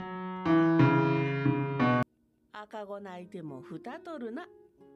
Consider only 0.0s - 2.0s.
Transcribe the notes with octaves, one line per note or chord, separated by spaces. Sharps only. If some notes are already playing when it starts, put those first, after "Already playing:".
Already playing: F#3
E3
C#3
C#3
B2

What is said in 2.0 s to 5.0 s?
赤子泣いてもふた取るな。